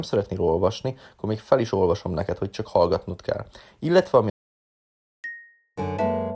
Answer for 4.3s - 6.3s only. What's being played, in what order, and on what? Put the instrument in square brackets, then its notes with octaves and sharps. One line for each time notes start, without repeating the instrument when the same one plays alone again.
[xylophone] A#6
[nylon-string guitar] F#2 D3 G#5
[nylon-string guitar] F#2 G#3 A#3 [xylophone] B4 E5 A5